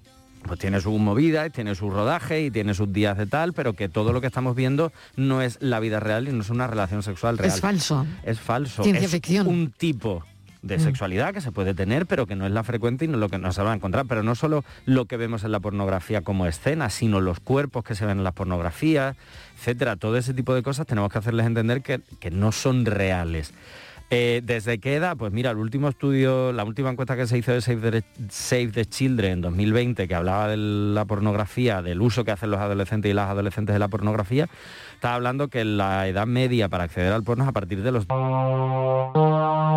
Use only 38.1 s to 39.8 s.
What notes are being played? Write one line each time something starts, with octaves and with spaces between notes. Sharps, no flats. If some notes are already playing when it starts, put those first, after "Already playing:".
Already playing: C3
D#3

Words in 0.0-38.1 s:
pues tiene sus movidas, tiene su rodaje y tiene sus días de tal, pero que todo lo que estamos viendo no es la vida real y no es una relación sexual real. Es falso. Es falso. Ciencia es ficción. un tipo de Mm. sexualidad que se puede tener, pero que no es la frecuente y no es lo que nos va a encontrar. Pero no solo lo que vemos en la pornografía como escena, sino los cuerpos que se ven en las pornografías, etcétera. Todo ese tipo de cosas tenemos que hacerles entender que, que no son reales. Eh, ¿Desde qué edad? Pues mira, el último estudio, la última encuesta que se hizo de Save the, Save the Children en 2020, que hablaba de la pornografía, del uso que hacen los adolescentes y las adolescentes de la pornografía, estaba hablando que la edad media para acceder al porno es a partir de los